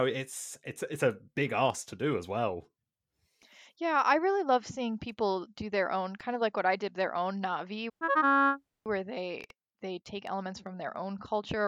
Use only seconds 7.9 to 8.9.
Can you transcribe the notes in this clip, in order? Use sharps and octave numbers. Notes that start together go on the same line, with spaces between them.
E4
C#5
D#4
C#4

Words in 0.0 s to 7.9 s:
it's it's it's a big ask to do as well. Yeah, I really love seeing people do their own kind of like what I did their own Na'vi